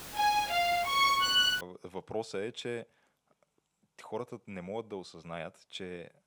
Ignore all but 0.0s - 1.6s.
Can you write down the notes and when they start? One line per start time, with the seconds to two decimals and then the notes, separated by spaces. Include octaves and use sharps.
0.16 G#5
0.53 F5
0.87 C#6
1.22 F#6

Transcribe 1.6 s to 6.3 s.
въпросът е, че хората не могат да осъзнаят, че